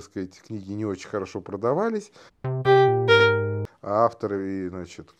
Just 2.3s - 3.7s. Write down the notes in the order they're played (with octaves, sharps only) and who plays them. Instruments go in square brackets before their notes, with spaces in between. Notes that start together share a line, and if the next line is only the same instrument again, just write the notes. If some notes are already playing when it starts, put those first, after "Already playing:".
[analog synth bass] C3
[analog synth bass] C3 [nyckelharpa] G4
[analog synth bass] A#2
[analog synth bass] G#2 [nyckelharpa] A#4